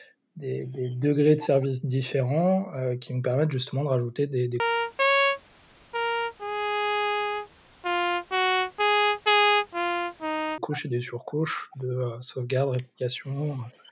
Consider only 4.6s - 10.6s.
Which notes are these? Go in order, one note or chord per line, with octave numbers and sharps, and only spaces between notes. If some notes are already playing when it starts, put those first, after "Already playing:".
Already playing: A#4
C#5
A#4
G#4
F4
F#4
G#4
G#4
F4
D#4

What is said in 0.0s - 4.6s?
des, des, degrés de service différents euh, qui nous permettent justement de rajouter des, des